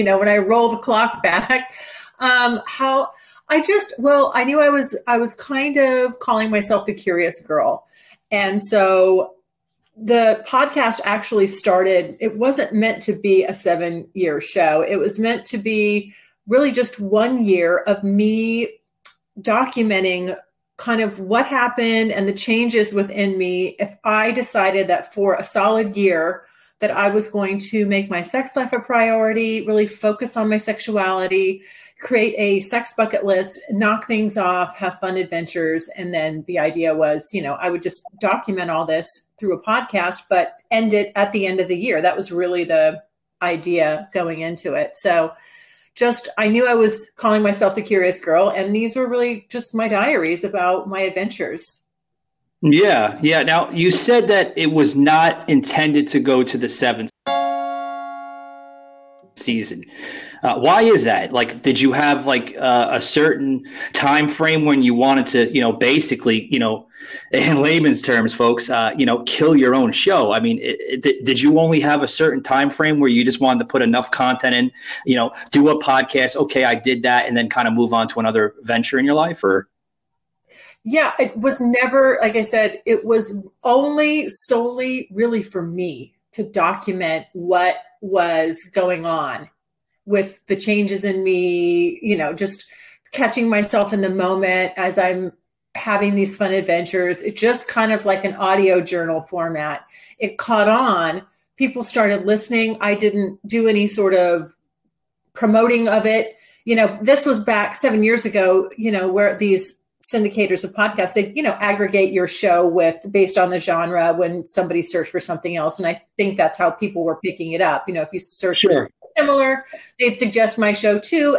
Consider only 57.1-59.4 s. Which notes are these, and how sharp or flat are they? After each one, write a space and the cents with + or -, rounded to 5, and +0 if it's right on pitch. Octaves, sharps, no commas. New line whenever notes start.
C#4 +0 F5 +0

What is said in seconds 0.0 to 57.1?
know, when I roll the clock back, um, how I just, well, I knew I was, I was kind of calling myself the curious girl. And so the podcast actually started, it wasn't meant to be a seven year show. It was meant to be really just one year of me documenting kind of what happened and the changes within me if I decided that for a solid year that I was going to make my sex life a priority, really focus on my sexuality, create a sex bucket list, knock things off, have fun adventures. And then the idea was, you know, I would just document all this through a podcast, but end it at the end of the year. That was really the idea going into it. So just I knew I was calling myself the curious girl, and these were really just my diaries about my adventures. Yeah, yeah. Now you said that it was not intended to go to the seventh